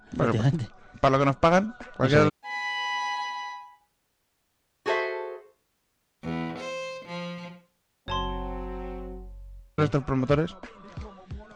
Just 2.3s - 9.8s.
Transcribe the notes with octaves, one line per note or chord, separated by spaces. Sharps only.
G#5 B5
F#4 G#4 A4 C5 E5
E2
C5
F3
F#1 F#3 C4 C#5 A5 C6